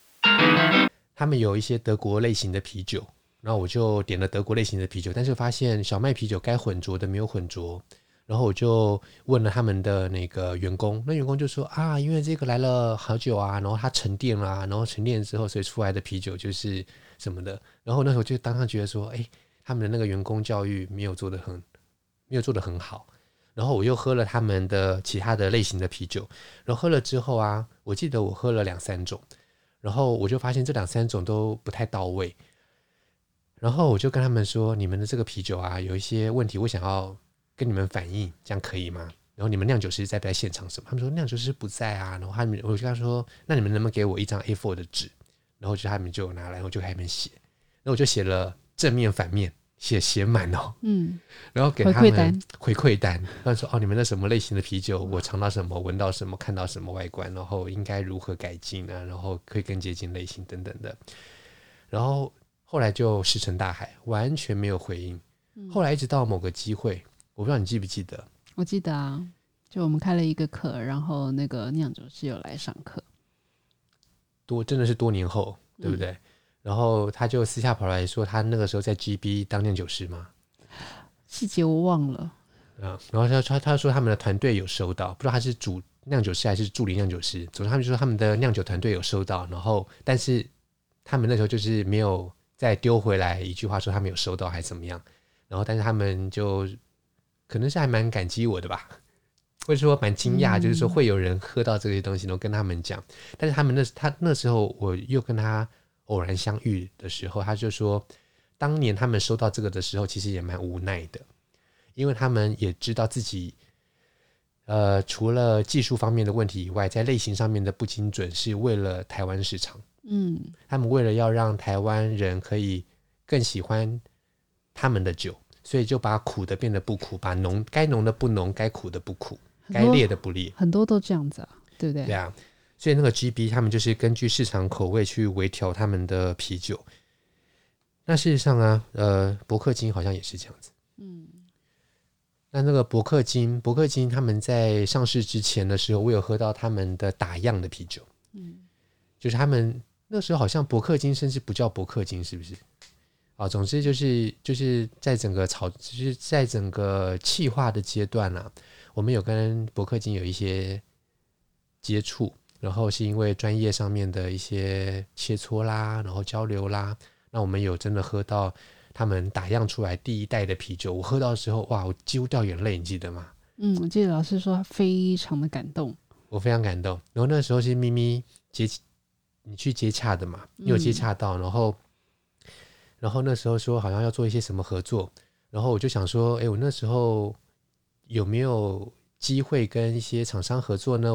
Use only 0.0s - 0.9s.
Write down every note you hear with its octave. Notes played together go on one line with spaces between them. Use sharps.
G#3 A#4 A#5
D3 E3 G#3 B3 D#4
D#3 F3 E4
G3 B3 C4 D#4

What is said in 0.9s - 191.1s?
他们有一些德国类型的啤酒。然后我就点了德国类型的啤酒，但是发现小麦啤酒该混浊的没有混浊。然后我就问了他们的那个员工，那员工就说啊，因为这个来了好久啊，然后它沉淀了，然后沉淀之后，所以出来的啤酒就是什么的。然后那时候就当场觉得说，哎，他们的那个员工教育没有做得很，没有做得很好。然后我又喝了他们的其他的类型的啤酒，然后喝了之后啊，我记得我喝了两三种，然后我就发现这两三种都不太到位。然后我就跟他们说：“你们的这个啤酒啊，有一些问题，我想要跟你们反映，这样可以吗？”然后你们酿酒师在不在现场？什么？他们说酿酒师不在啊。然后他们，我就跟他说：“那你们能不能给我一张 A4 的纸？” 然后就他们就拿来，然后就开始写。然后我就写了正面、反面，写写满哦。嗯。然后给他们回馈单，回馈单。他说：“哦，你们的什么类型的啤酒？我尝到什么，闻到什么，看到什么外观，然后应该如何改进啊？然后可以更接近类型等等的。”然后。后来就石沉大海，完全没有回应。后来一直到某个机会，我不知道你记不记得？我记得啊，就我们开了一个课，然后那个酿酒师有来上课。多真的是多年后，对不对？嗯、然后他就私下跑来说，他那个时候在 GB 当酿酒师吗？细节我忘了。嗯，然后他他他说他们的团队有收到，不知道他是主酿酒师还是助理酿酒师，总之他们就说他们的酿酒团队有收到，然后但是他们那时候就是没有再丢回来一句话说他们有收到还是怎么样，然后但是他们就可能是还蛮感激我的吧，或者说蛮惊讶，就是说会有人喝到这些东西，然后跟他们讲，但是他们那他那时候我又跟他偶然相遇的时候，他就说当年他们收到这个的时候，其实也蛮无奈的。因为他们也知道自己，呃，除了技术方面的问题以外，在类型上面的不精准，是为了台湾市场。嗯，他们为了要让台湾人可以更喜欢他们的酒，所以就把苦的变得不苦，把浓该浓的不浓，该苦的不苦，该烈的不烈，很多都这样子啊，对不对？对啊，所以那个 GB 他们就是根据市场口味去微调他们的啤酒。那事实上啊，呃，伯克金好像也是这样子。嗯。那那个伯克金，伯克金他们在上市之前的时候，我有喝到他们的打样的啤酒，嗯，就是他们那时候好像伯克金甚至不叫伯克金，是不是？啊，总之就是就是在整个炒，就是在整个气化的阶段啊，我们有跟伯克金有一些接触，然后是因为专业上面的一些切磋啦，然后交流啦，那我们有真的喝到。他们打样出来第一代的啤酒，我喝到的时候，哇，我几乎掉眼泪，你记得吗？嗯，我记得老师说非常的感动，我非常感动。然后那时候是咪咪接你去接洽的嘛，你有接洽到，嗯、然后然后那时候说好像要做一些什么合作，然后我就想说，哎，我那时候有没有机会跟一些厂商合作呢？